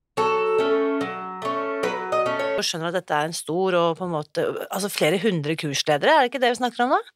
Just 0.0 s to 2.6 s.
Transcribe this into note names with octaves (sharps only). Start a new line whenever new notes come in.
F#3 A4
A3 C#4
F#3
A3 C#4
F#3 B4
D#5
A3 C#4
C#5